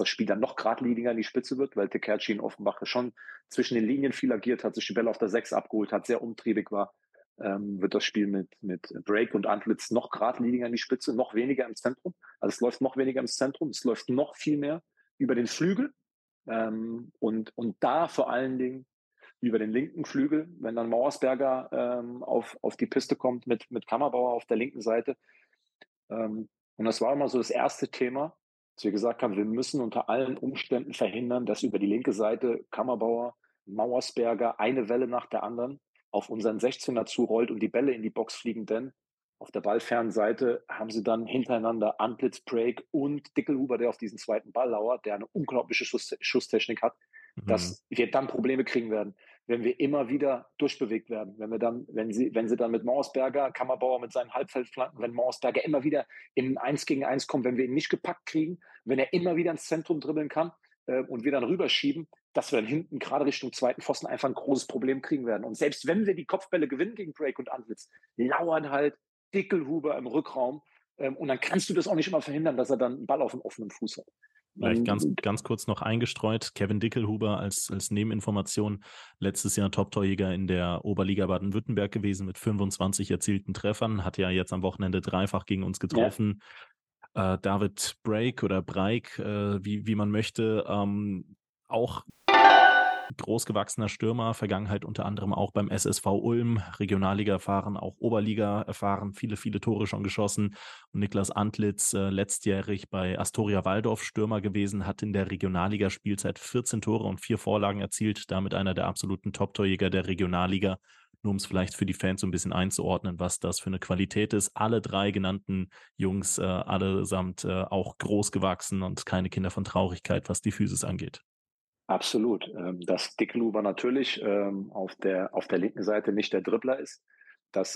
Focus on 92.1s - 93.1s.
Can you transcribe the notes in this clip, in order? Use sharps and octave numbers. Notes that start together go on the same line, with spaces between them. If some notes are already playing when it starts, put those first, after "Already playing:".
G4
D4
G4
G5
F#5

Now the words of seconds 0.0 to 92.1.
das Spiel dann noch geradliniger in die Spitze wird, weil Tekerci in Offenbach schon zwischen den Linien viel agiert hat, sich die Bälle auf der 6 abgeholt hat, sehr umtriebig war, ähm, wird das Spiel mit, mit Break und Antlitz noch geradliniger in die Spitze, noch weniger im Zentrum. Also es läuft noch weniger im Zentrum, es läuft noch viel mehr über den Flügel ähm, und, und da vor allen Dingen über den linken Flügel, wenn dann Mauersberger ähm, auf, auf die Piste kommt mit, mit Kammerbauer auf der linken Seite. Ähm, und das war immer so das erste Thema, dass wir gesagt haben, wir müssen unter allen Umständen verhindern, dass über die linke Seite Kammerbauer, Mauersberger eine Welle nach der anderen auf unseren 16er zurollt und die Bälle in die Box fliegen, denn auf der ballfernen Seite haben sie dann hintereinander Antlitz Break und Dickelhuber, der auf diesen zweiten Ball lauert, der eine unglaubliche Schuss, Schusstechnik hat. Dass wir dann Probleme kriegen werden, wenn wir immer wieder durchbewegt werden, wenn wir dann, wenn sie, wenn sie dann mit Mausberger, Kammerbauer mit seinen Halbfeldflanken, wenn Mausberger immer wieder in eins gegen eins kommt, wenn wir ihn nicht gepackt kriegen, wenn er immer wieder ins Zentrum dribbeln kann äh, und wir dann rüberschieben, dass wir dann hinten gerade Richtung zweiten Pfosten einfach ein großes Problem kriegen werden. Und selbst wenn wir die Kopfbälle gewinnen gegen Break und Antlitz, lauern halt Dickelhuber im Rückraum ähm, und dann kannst du das auch nicht immer verhindern, dass er dann einen Ball auf dem offenen Fuß hat. Vielleicht ganz, ganz kurz noch eingestreut. Kevin Dickelhuber als, als Nebeninformation letztes Jahr Top-Torjäger in der Oberliga Baden-Württemberg gewesen mit 25 erzielten Treffern, hat ja jetzt am Wochenende dreifach gegen uns getroffen. Ja. Äh, David Break oder Breik, äh, wie, wie man möchte, ähm, auch